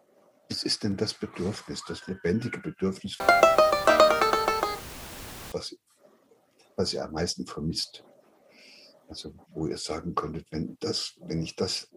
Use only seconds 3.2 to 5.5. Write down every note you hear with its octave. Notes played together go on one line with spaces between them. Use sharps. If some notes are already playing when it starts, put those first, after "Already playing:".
Already playing: E3 G3 C4
F5
E5
D#5
D5
G3 A#3 D#4 E5
D#5
A#4
A4
A4
A4
G#4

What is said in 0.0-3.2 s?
was ist denn das Bedürfnis, das lebendige Bedürfnis,